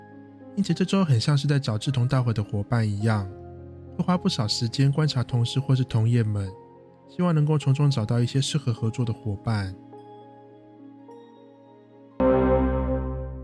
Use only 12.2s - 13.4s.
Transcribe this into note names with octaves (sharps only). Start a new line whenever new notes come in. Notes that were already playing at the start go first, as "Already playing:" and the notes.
Already playing: C2 C3 G3 C4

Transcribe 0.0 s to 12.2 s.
因此，这周很像是在找志同道合的伙伴一样，会花不少时间观察同事或是同业们，希望能够从中找到一些适合合作的伙伴。